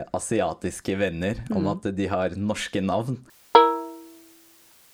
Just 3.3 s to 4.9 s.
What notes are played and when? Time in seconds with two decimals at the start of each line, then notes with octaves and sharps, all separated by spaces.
3.55 E4 A#4